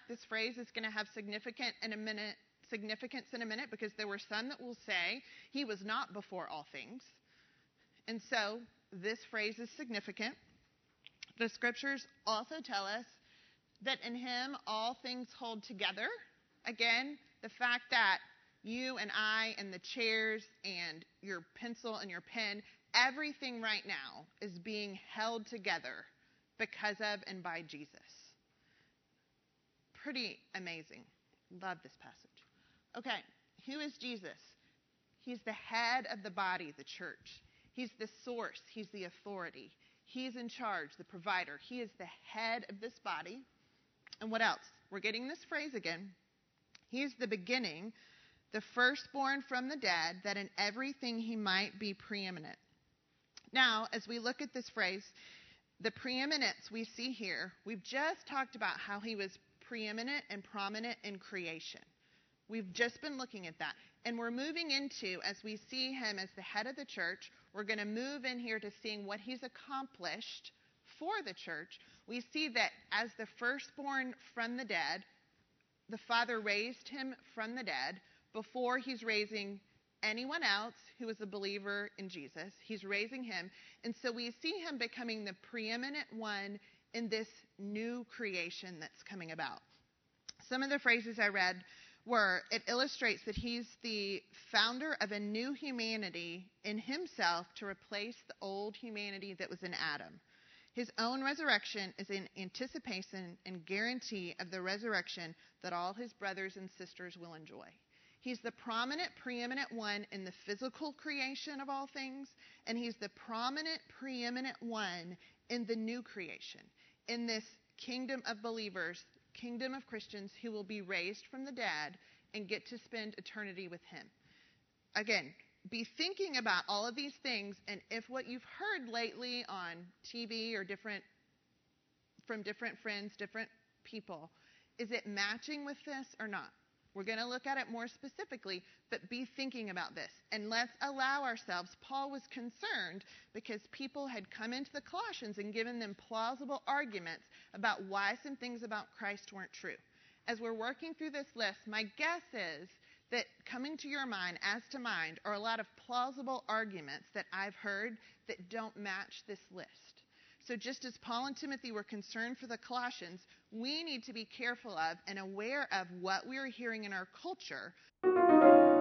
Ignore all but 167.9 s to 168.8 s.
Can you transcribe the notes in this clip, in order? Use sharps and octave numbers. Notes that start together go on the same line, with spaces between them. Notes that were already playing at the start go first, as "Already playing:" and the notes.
F#4
F4
D#4
C#4 F4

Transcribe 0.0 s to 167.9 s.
This phrase is going to have significant in a minute, significance in a minute because there were some that will say he was not before all things. And so this phrase is significant. The scriptures also tell us that in him all things hold together. Again, the fact that you and I and the chairs and your pencil and your pen, everything right now is being held together because of and by Jesus pretty amazing. Love this passage. Okay, who is Jesus? He's the head of the body, the church. He's the source, he's the authority. He's in charge, the provider. He is the head of this body. And what else? We're getting this phrase again. He's the beginning, the firstborn from the dead, that in everything he might be preeminent. Now, as we look at this phrase, the preeminence we see here, we've just talked about how he was preeminent and prominent in creation. We've just been looking at that. And we're moving into, as we see him as the head of the church, we're going to move in here to seeing what he's accomplished for the church. We see that as the firstborn from the dead, the Father raised him from the dead before he's raising anyone else who is a believer in Jesus. He's raising him. And so we see him becoming the preeminent one in this new creation that's coming about. Some of the phrases I read were it illustrates that he's the founder of a new humanity in himself to replace the old humanity that was in Adam. His own resurrection is in anticipation and guarantee of the resurrection that all his brothers and sisters will enjoy. He's the prominent, preeminent one in the physical creation of all things, and he's the prominent, preeminent one in the new creation in this kingdom of believers, kingdom of Christians who will be raised from the dead and get to spend eternity with Him. Again, be thinking about all of these things, and if what you've heard lately on TV or different from different friends, different people, is it matching with this or not? We're going to look at it more specifically, but be thinking about this. And let's allow ourselves. Paul was concerned because people had come into the Colossians and given them plausible arguments about why some things about Christ weren't true. As we're working through this list, my guess is that coming to your mind, as to mind, are a lot of plausible arguments that I've heard that don't match this list. So, just as Paul and Timothy were concerned for the Colossians, we need to be careful of and aware of what we're hearing in our culture